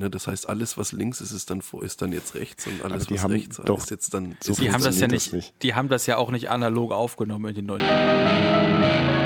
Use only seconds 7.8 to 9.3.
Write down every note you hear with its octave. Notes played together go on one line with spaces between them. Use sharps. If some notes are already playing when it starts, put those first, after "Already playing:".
Already playing: D#3 G3 B3 G4
D#5
D#5
G2 E3 G#3 D#4 E5
E5
E2 C#3 E3 D#5
C#5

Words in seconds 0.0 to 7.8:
Ne? Das heißt, alles, was links ist, ist dann vor, ist dann jetzt rechts und alles, die was haben rechts doch ist jetzt dann. so die haben das ja nicht, das nicht. die haben das ja auch nicht analog aufgenommen in den 90ern.